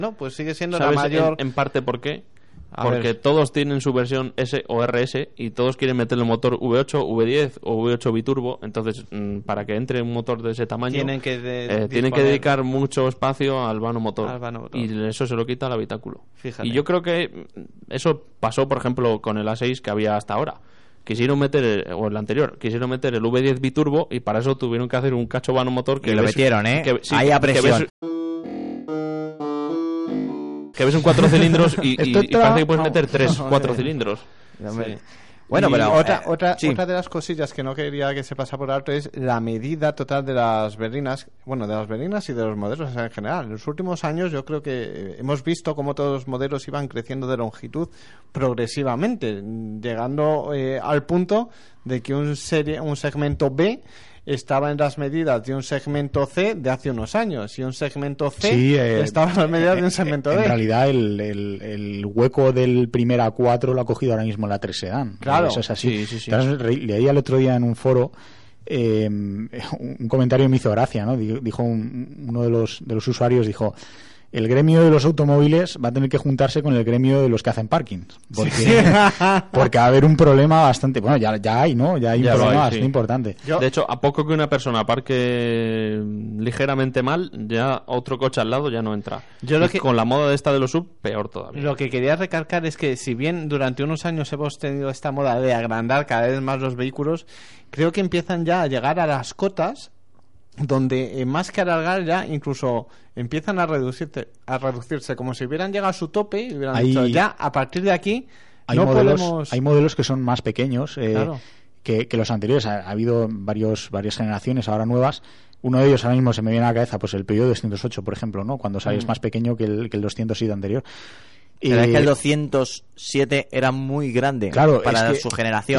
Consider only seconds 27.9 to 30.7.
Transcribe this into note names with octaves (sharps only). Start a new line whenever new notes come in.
E3
E1
D#3
D3
E3
G#1
D2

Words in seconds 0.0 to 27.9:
No, pues sigue siendo la ¿Sabes mayor. en, en parte por qué? A Porque ver. todos tienen su versión S o RS y todos quieren meterle el motor V8, V10 o V8 biturbo. Entonces, mm, para que entre un motor de ese tamaño, Tienen que de- eh, tienen que dedicar mucho espacio al vano motor. Al vano motor. Y eso se lo quita al habitáculo. Fíjate. Y yo creo que mm, eso pasó, por ejemplo, con el A6 que había hasta ahora. Quisieron meter, el- o el anterior, quisieron meter el V10 biturbo y para eso tuvieron que hacer un cacho vano motor que Y lo ves- metieron, ¿eh? que- sí, Ahí a que ves- presión.